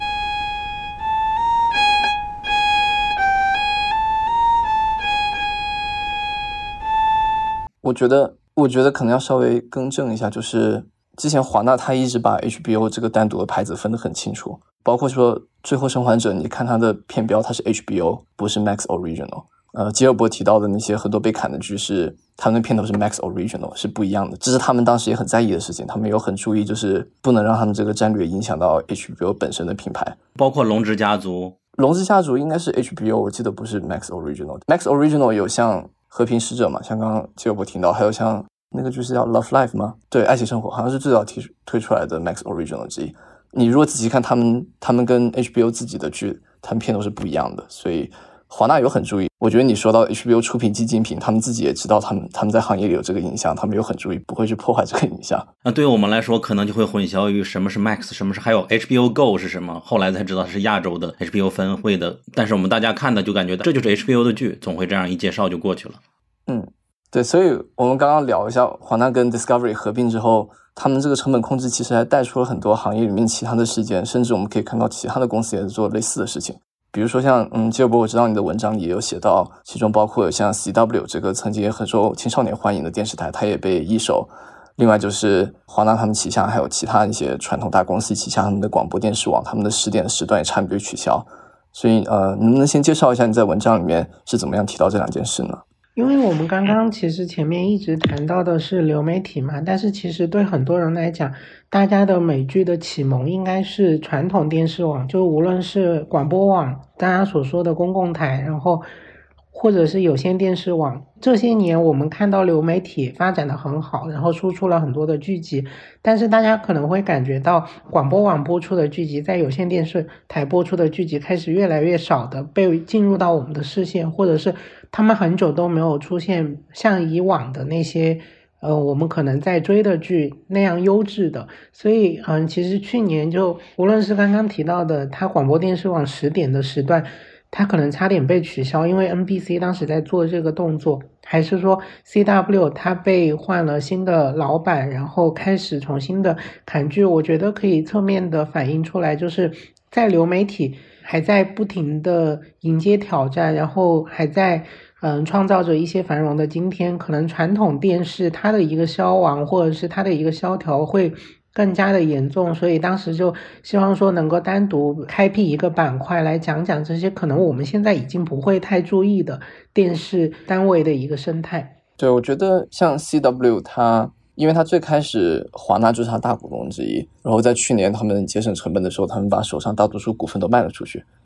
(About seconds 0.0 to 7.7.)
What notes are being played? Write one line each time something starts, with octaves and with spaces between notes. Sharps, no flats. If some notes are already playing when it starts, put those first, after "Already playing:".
Already playing: G#5
A5
A#5
G#5
G#5
G5
G#5
A5
A#5
A5
G#5
G#5
A5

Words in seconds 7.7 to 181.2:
我觉得，我觉得可能要稍微更正一下，就是 之前华纳他一直把 HBO 这个单独的牌子分得很清楚，包括说《最后生还者》，你看它的片标，它是 HBO，不是 Max Original。呃，吉尔伯提到的那些很多被砍的剧是，他们的片头是 Max Original，是不一样的。这是他们当时也很在意的事情，他们有很注意，就是不能让他们这个战略影响到 HBO 本身的品牌，包括《龙之家族》。龙之家族应该是 HBO，我记得不是 Max Original。Max Original 有像和平使者嘛，像刚刚吉尔伯提到，还有像那个就是叫 Love Life 吗？对，爱情生活好像是最早提推出来的 Max Original 之一。你如果仔细看他们，他们跟 HBO 自己的剧，他们片都是不一样的，所以。华纳有很注意，我觉得你说到 HBO 出品激进品，他们自己也知道，他们他们在行业里有这个影响，他们有很注意，不会去破坏这个影响。那对于我们来说，可能就会混淆于什么是 Max，什么是还有 HBO Go 是什么，后来才知道是亚洲的 HBO 分会的。但是我们大家看的就感觉这就是 HBO 的剧，总会这样一介绍就过去了。嗯，对，所以我们刚刚聊一下华纳跟 Discovery 合并之后，他们这个成本控制其实还带出了很多行业里面其他的事件，甚至我们可以看到其他的公司也在做类似的事情。比如说像嗯，吉尔伯，我知道你的文章里也有写到，其中包括像 CW 这个曾经也很受青少年欢迎的电视台，它也被一手。另外就是华纳他们旗下还有其他一些传统大公司旗下他们的广播电视网，他们的十点时段也差不多取消。所以呃，能不能先介绍一下你在文章里面是怎么样提到这两件事呢？因为我们刚刚其实前面一直谈到的是流媒体嘛，但是其实对很多人来讲，大家的美剧的启蒙应该是传统电视网，就无论是广播网，大家所说的公共台，然后。或者是有线电视网，这些年我们看到流媒体发展的很好，然后输出了很多的剧集，但是大家可能会感觉到广播网播出的剧集，在有线电视台播出的剧集开始越来越少的被进入到我们的视线，或者是他们很久都没有出现像以往的那些，呃，我们可能在追的剧那样优质的，所以，嗯，其实去年就无论是刚刚提到的，它广播电视网十点的时段。它可能差点被取消，因为 NBC 当时在做这个动作，还是说 CW 它被换了新的老板，然后开始重新的砍剧？我觉得可以侧面的反映出来，就是在流媒体还在不停的迎接挑战，然后还在嗯创造着一些繁荣的今天，可能传统电视它的一个消亡或者是它的一个萧条会。更加的严重，所以当时就希望说能够单独开辟一个板块来讲讲这些可能我们现在已经不会太注意的电视单位的一个生态。对，我觉得像 CW 它，因为它最开始华纳就是它大股东之一，然后在去年他们节省成本的时候，他们把手上大多数股份都卖了出去，